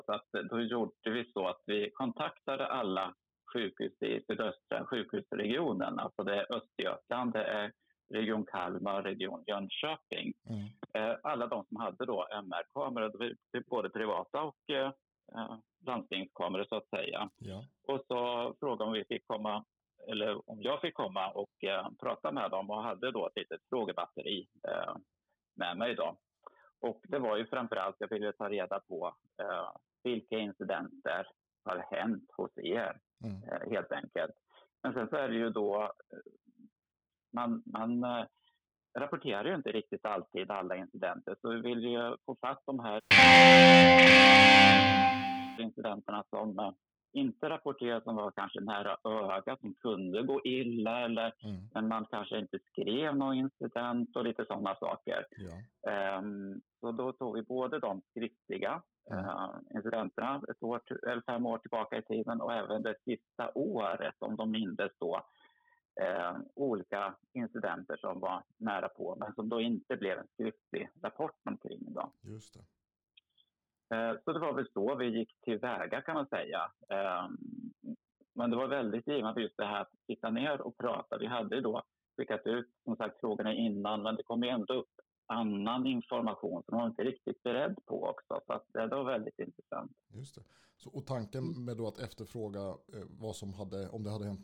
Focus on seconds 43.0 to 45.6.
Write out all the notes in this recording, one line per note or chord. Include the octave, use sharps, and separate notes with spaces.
G2
F2 C4
G2